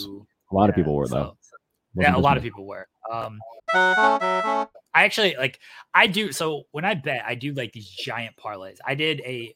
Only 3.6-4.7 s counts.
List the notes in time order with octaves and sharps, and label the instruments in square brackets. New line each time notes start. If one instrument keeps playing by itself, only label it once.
[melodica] E5
F#3 F#5
A3
C#4
F#3 E5
A3 C#4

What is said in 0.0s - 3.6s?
you- A lot of people were so- though. yeah, a lot of people were. Um,